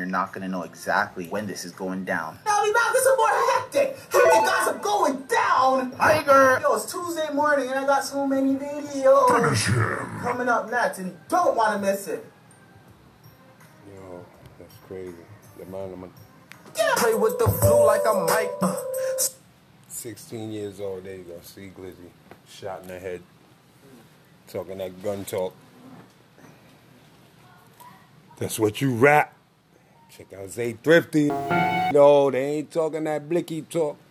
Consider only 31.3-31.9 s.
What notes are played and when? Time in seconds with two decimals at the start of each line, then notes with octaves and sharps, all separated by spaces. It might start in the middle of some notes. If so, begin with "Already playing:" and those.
Already playing: C#3
31.50 F3 F#5